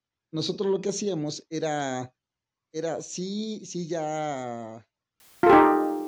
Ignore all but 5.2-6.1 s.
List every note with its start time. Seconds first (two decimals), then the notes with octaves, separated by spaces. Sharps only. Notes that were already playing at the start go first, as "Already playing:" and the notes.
5.43 F4
5.46 A4
5.50 G4
5.53 D#4